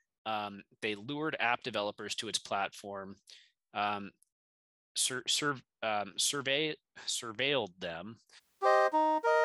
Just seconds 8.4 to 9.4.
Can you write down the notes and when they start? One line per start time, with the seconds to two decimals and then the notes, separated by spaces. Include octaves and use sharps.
8.62 G4 C5 D#5
8.93 D#4
9.24 A#4 D#5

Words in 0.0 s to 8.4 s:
um, they lured app developers to its platform, um, sur- sur- um, survey surveilled them